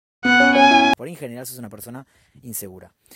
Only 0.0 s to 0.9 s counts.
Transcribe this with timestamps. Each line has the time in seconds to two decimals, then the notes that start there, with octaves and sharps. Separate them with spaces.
0.25 B3 F#5
0.40 C#4
0.55 C#4 G#5
0.71 E4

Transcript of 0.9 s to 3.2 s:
Por ahí en general sos una persona insegura.